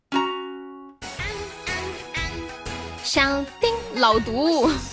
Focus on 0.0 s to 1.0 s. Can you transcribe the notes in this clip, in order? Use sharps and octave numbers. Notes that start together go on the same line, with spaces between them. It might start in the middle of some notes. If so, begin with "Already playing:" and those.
C#4 F#4 A#5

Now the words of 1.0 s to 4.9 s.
小丁老毒，